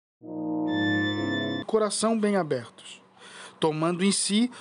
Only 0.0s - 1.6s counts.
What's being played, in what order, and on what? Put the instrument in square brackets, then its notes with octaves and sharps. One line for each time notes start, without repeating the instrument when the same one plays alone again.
[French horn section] A#2 F3 D#4
[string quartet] G#2 A6
[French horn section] C#3 B3 E4